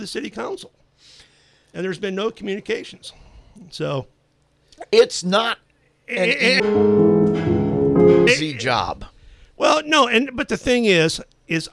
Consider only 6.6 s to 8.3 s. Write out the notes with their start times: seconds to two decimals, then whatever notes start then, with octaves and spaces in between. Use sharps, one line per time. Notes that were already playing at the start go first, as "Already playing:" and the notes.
Already playing: G#3 A4
6.74 G#2
6.98 E3
7.22 E3
7.46 C#2
7.72 C#3
7.95 F3 G#4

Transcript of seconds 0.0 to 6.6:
the city council. And there's been no communications. So It's not an Eh, eh,